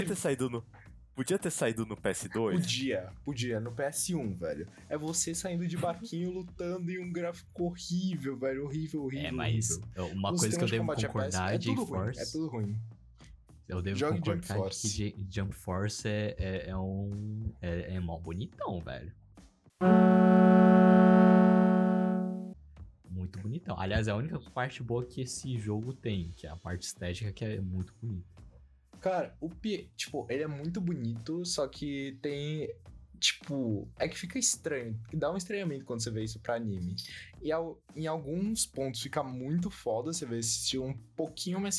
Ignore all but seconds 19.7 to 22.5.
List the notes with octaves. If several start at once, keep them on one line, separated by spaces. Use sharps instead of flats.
F#3 A3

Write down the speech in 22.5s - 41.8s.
Muito bonitão. Aliás, é a única parte boa que esse jogo tem, que é a parte estética que é muito bonita. Cara, o Pi, tipo, ele é muito bonito, só que tem. Tipo, é que fica estranho, que dá um estranhamento quando você vê isso pra anime. E ao- em alguns pontos fica muito foda, você vê esse estilo um pouquinho mais